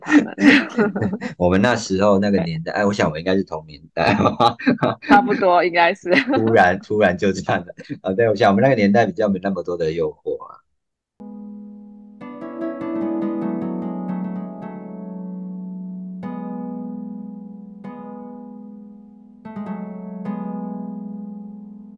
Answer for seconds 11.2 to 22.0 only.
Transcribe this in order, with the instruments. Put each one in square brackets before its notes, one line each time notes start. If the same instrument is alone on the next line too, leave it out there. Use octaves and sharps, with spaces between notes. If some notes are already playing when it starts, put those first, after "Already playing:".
Already playing: [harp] G#3 B3
B3 D4
C#4 E4
C#4 E4
B3 D4
A3
G#3 B3
G#3 B3
F#3 A3
F#3
G#3
F#3 A3
A3
G#3
F#3 A3
G#3 B3
G#3 B3
A3
G#3
F#3 A3
G#3 B3